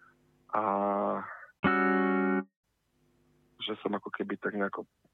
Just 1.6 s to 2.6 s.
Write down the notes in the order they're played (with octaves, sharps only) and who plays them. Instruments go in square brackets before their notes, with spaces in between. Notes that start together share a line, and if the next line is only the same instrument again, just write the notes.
[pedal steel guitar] G3 C#4 F#4 E6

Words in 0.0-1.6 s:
A